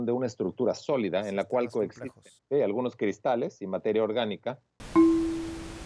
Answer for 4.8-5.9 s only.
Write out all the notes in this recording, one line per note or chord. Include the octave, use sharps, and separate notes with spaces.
E4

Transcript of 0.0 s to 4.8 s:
de una estructura sólida en la cual coexisten algunos cristales y materia orgánica